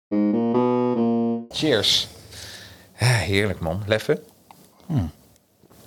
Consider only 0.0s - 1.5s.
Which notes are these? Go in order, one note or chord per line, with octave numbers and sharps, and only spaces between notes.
G#2
A#2
B2
A#2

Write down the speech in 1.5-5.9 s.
Cheers. Heerlijk man. Leffe. Hmm.